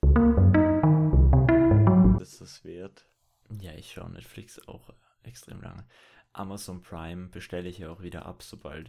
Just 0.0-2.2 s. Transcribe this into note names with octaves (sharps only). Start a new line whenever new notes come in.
C#2
A#3
F#2
D#4
D#3
C2
C3
E4
G#2
F#3
A1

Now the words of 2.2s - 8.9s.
das das wert. Ja, ich schaue Netflix auch extrem lange. Amazon Prime bestelle ich ja auch wieder ab, sobald